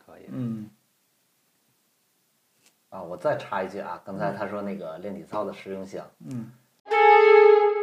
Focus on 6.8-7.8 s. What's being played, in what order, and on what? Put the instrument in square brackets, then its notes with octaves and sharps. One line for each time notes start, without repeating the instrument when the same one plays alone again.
[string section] G#4 [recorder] A4